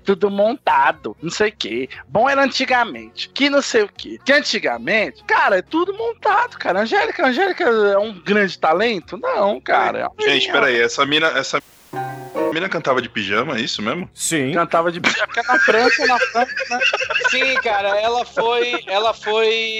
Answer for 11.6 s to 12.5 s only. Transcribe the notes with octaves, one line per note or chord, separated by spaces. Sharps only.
C3 D4 F#4 F5 G5
F5
B1 D#4 E4 A#4 C5 C#5 D#5 A#5